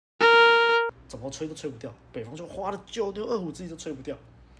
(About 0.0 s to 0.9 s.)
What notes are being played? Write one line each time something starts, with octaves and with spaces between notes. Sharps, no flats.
A#4